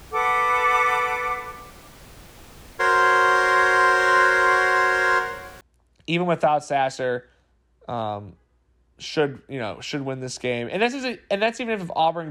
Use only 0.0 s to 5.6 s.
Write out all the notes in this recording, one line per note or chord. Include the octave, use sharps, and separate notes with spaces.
A4 B4 F#5 D6
F#4 A#4 C5 C#5 C6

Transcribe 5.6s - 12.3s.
even without Sasser, um, should you know should win this game, and this that's and that's even if Auburn